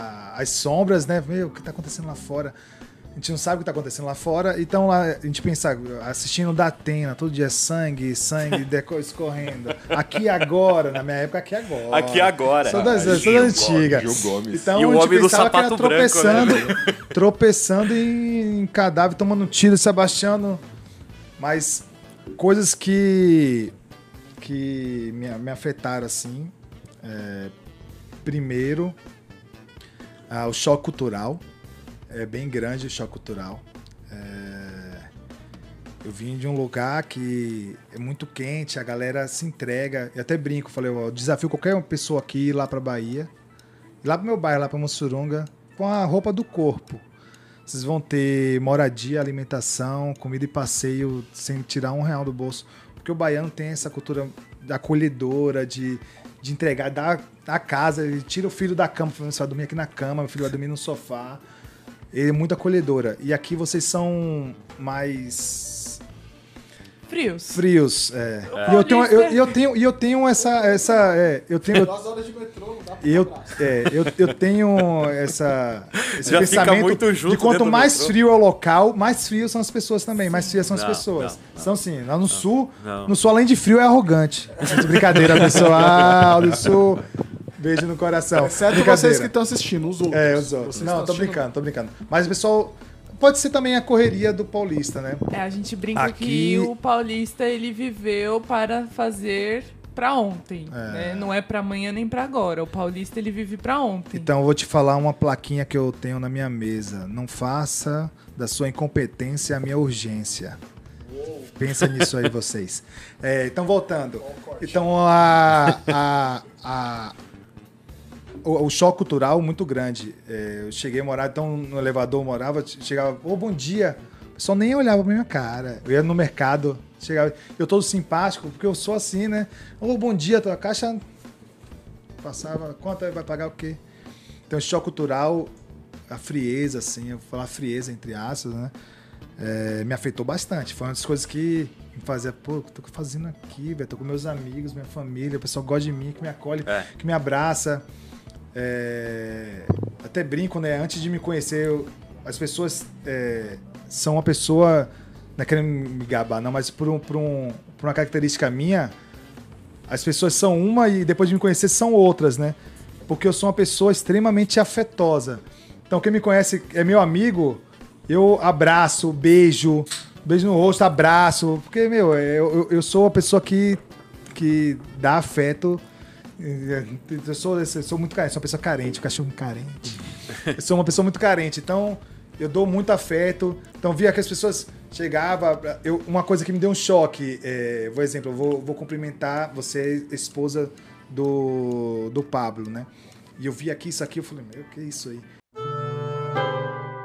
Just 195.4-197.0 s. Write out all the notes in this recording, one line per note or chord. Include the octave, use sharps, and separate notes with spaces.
B2 D3 A4
G4 G#4 B4 C5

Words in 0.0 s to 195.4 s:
a- as sombras, né? Meu, o que tá acontecendo lá fora? A gente não sabe o que tá acontecendo lá fora. Então lá a gente pensa, assistindo da Atena, todo dia sangue, sangue deco- escorrendo. Aqui agora, na minha época, aqui agora. Aqui agora. Sou das, Ah, sou da Gil antiga. Gomes, Gil Gomes. Então E o a gente homem do pensava que era sapato branco, tropeçando, né, tropeçando em cadáver, tomando tiro, se abaixando. Mas coisas que que me, me afetaram assim. é, primeiro, ah, o choque cultural. É bem grande o choque cultural. É, eu vim de um lugar que é muito quente, a galera se entrega. Eu até brinco, falei, ó, desafio qualquer pessoa aqui ir lá pra Bahia, ir lá pro meu bairro, lá pra Mussurunga, com a roupa do corpo. Vocês vão ter moradia, alimentação, comida e passeio sem tirar um real do bolso. Porque o baiano tem essa cultura acolhedora, de, de entregar, dar a casa, ele tira o filho da cama, falando, você vai dormir aqui na cama, meu filho vai dormir no sofá. Ele é muito acolhedora. E aqui vocês são mais Frios. frios. É. E eu tenho, eu, eu tenho, eu tenho essa, essa, é, eu tenho, Duas horas de metrô, não dá pra eu, é, eu, eu tenho essa, esse Já fica pensamento muito junto de quanto mais metrô. frio é o local, mais frios são as pessoas também. Mais frias são as Não, pessoas. não, São sim. Lá no sul, não. no sul, além de frio, é arrogante. Brincadeira, pessoal do sul. Beijo no coração. Exceto vocês que estão assistindo, os outros. É, os outros. Vocês Não, tô assistindo- brincando, tô brincando. Mas o pessoal. Pode ser também a correria do paulista, né? É, a gente brinca Aqui- que o paulista ele viveu para fazer pra ontem, né? Não é pra amanhã nem pra agora. O paulista ele vive pra ontem. Então eu vou te falar uma plaquinha que eu tenho na minha mesa. Não faça da sua incompetência a minha urgência. Pensa nisso aí, vocês. É, então, voltando. Então, a, a, a- o, o choque cultural muito grande. É, eu cheguei a morar, então, no elevador eu morava, chegava, ô, bom dia. O pessoal nem olhava pra minha cara. Eu ia no mercado, chegava, eu todo simpático, porque eu sou assim, né? Ô, bom dia, tua caixa passava, quanto vai pagar o quê? Então, choque cultural, a frieza, assim, eu vou falar frieza entre aspas, né? É, me afetou bastante. Foi uma das coisas que me fazia, pô, o que eu tô fazendo aqui, velho? Tô com meus amigos, minha família, o pessoal gosta de mim, que me acolhe, É. que me abraça. É, até brinco, né? Antes de me conhecer, eu- as pessoas é, são uma pessoa não é querendo me gabar, não, mas por, um, por, um, por uma característica minha, as pessoas são uma e depois de me conhecer são outras, né? Porque eu sou uma pessoa extremamente afetosa. Então, quem me conhece é meu amigo, eu abraço, beijo, beijo no rosto, abraço. Porque, meu, eu, eu, eu sou uma pessoa que, que dá afeto. Eu sou, eu sou muito carente, sou uma pessoa carente, cachorro carente. Eu sou uma pessoa muito carente, então eu dou muito afeto. Então, via que as pessoas chegavam. Eu, uma coisa que me deu um choque, é, por exemplo, eu vou, vou cumprimentar você, esposa do, do Pablo, né? E eu vi aqui isso aqui, eu falei, meu, que é isso aí?